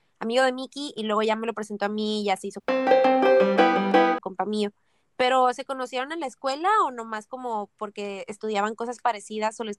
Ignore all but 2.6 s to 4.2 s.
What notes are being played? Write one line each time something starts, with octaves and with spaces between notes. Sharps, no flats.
C4
G4 C5
C4
G4 C5
G3
B3 E4 G4 B4
G3
B3 E4 G4 B4